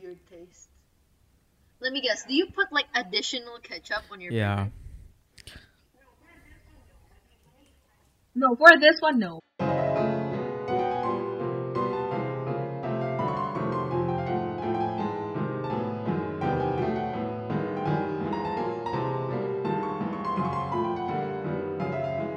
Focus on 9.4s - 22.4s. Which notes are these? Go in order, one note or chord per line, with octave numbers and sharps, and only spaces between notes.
F#2 C#3 E3 G#3 C5
D#5
E5
C#3 F3 A3
B2 G#3 B3
B2 F#3 B3 F#5
G5
G#5
A#2 G3 B3 C6
C3 F3 A#3
B2 G3 B3 C6
A5
C3 E3 G#3 F5
C#3 F3 A#3
C3 F3 A3 E5
F5
G2 D3 F#3 B5
C#6
C6
F2 C3 D#3 F#3 A3 C#6
C6
F2 C3 F3 G#5
G5
F5
G#2 F3 A3 F#5
G#5
A2 F3 A3 G5
G5
G#5
G#2 E3 G#3 A5
C3 D#3 G#3
A5
A2 F#3 B3 G#5
F#2 D#3 G#3
E2 C3 D#3 G3 B3 G5
G#5
B2 F#3 A3 G5
F#5
A2 F#3 B3
G2 D#3 G#3 B3
G5
F#2 D#3 G3 G#5
G2 E3 G#3
A#5
A5
A#2 F#3 A#3 G#5
A#5
C3 E3 G#3 A5
B2 G3 A#3
G2 D#3 G#3 A5
C#6
G2 E3 G#3
C#6
C6
F#2 C#3 F#3 C6
C#6
C6
A#2 F3 A3 B5
G5
F#5
G2 D3 G3 A#3 F#5
F#2 D#3 G3 B3
F#2 C#3 F#3 F5
E5
F5
E3 G#3